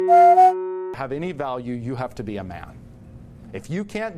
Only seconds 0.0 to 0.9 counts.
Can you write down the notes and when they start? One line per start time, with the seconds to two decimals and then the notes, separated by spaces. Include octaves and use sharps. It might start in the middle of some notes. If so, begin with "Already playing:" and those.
Already playing: F#3
0.09 F5
0.36 F#5